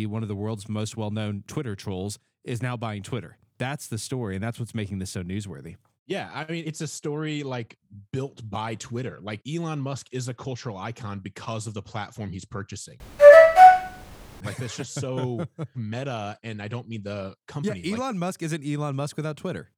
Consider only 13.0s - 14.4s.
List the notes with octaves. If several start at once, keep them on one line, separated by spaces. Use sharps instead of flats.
D5
E5
F#5